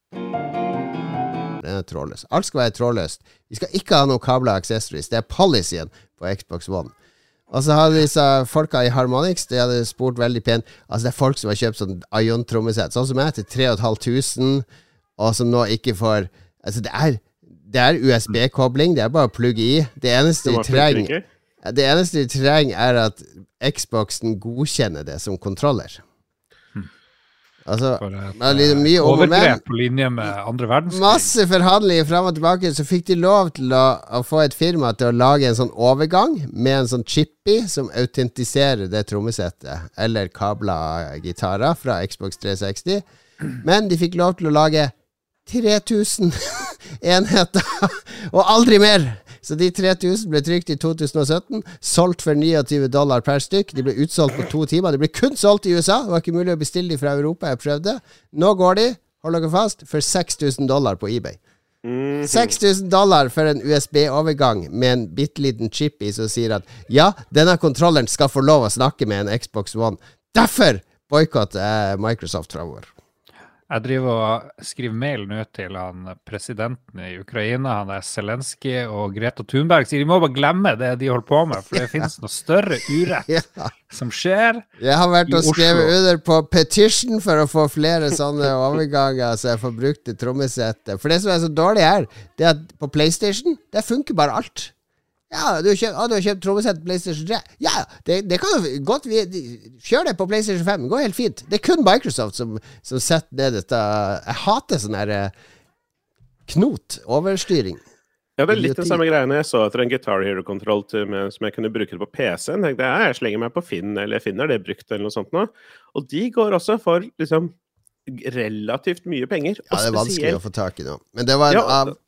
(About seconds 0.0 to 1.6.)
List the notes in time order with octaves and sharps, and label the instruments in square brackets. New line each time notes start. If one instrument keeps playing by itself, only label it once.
[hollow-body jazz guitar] F#3 A#3 C#4 F4
[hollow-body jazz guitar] D3 [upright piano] F5
[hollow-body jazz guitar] F#3 A#3 C#4 F4
C3
E3 A3 C#4 E4
[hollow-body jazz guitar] C3 [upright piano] F#5
[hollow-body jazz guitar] E3 A3 C#4 E4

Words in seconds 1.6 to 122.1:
Den er trådløs. Alt skal være trådløst. Vi skal ikke ha noen kabla accessories. Det er policyen på Xbox One. Og så hadde disse folka i Harmonix De hadde spurt veldig pent Altså det er folk som har kjøpt sånn Ion-trommesett, sånn som jeg, til 3500, og som nå ikke får Altså, det er, det er USB-kobling, det er bare å plugge i. Det eneste de trenger det eneste de trenger, er at Xboxen godkjenner det som kontroller. Altså eh, mye om overgrep på linje med andre verdenskrig. Masse forhandlinger fram og tilbake, så fikk de lov til å, å få et firma til å lage en sånn overgang med en sånn chip i som autentiserer det trommesettet, eller kabla gitarer fra Xbox 360. Men de fikk lov til å lage 3000 enheter, og aldri mer! Så de 3000 ble trykt i 2017, solgt for 29 dollar per stykk. De ble utsolgt på to timer. De ble kun solgt i USA. Det var ikke mulig å bestille de fra Europa. Jeg prøvde. Nå går de, hold dere fast, for 6000 dollar på eBay. Mhm. 6000 dollar for en USB-overgang med en bitte liten chip i som sier at ja, denne kontrolleren skal få lov å snakke med en Xbox One. Derfor boikotter jeg Microsoft framover. Jeg driver og skriver mail nå til han presidenten i Ukraina, han er Zelenskyj og Greta Thunberg. Sier de må bare glemme det de holder på med, for det finnes noe større urett Ja. som skjer. Jeg har vært og skrevet Oslo. under på petition for å få flere sånne overganger, så jeg får brukt det trommesettet. For det som er så dårlig her, det er at på PlayStation, der funker bare alt. Ja, du har kjøpt, ah, du har kjøpt trommesett PlayStation 3. Ja, det, det kan jo godt vi, Kjør det på PlayStation 5. Det går helt fint. Det er kun Microsoft som, som setter ned dette Jeg hater sånn her eh, knot. Overstyring. Ja, det er litt den samme greiene. Jeg så etter en Guitar Hero-kontroll som jeg kunne bruke på PC-en. Jeg, jeg slenger meg på Finn, eller jeg finner det brukt, eller noe sånt nå. Og de går også for liksom relativt mye penger. Ja, det er vanskelig å få tak i nå. Men det var en Ja, av,